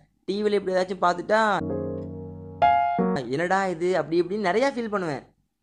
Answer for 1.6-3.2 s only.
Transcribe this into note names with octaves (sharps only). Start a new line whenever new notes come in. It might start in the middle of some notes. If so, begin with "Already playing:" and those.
Already playing: F#2 D#3 A#3 C#4
G#4 C5
F5 G#5
F#3 A#3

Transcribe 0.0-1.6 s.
டிவியில் இப்படி ஏதாச்சும் பார்த்துட்டா